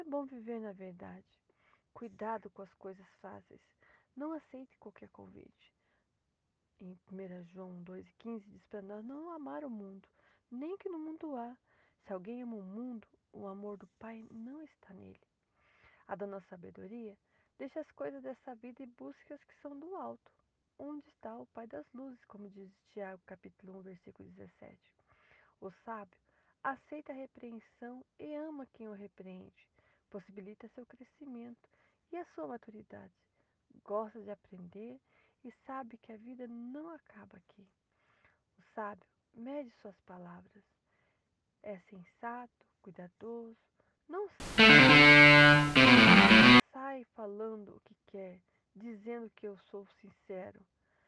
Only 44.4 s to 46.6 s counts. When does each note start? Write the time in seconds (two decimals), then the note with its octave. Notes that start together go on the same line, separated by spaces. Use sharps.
44.59 A3
44.69 D3
44.79 C3
44.89 D3
45.77 C3
45.87 B2
45.97 A2
46.07 F2
46.16 G2
46.30 A2
46.43 B2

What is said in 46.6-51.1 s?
sai falando o que quer, dizendo que eu sou sincero.